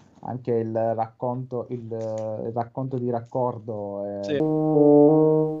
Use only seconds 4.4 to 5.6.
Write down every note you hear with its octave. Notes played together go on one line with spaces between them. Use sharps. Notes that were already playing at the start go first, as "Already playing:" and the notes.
Already playing: D#3
D3
D#3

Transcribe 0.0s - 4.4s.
anche il racconto, il, il racconto di raccordo è sì.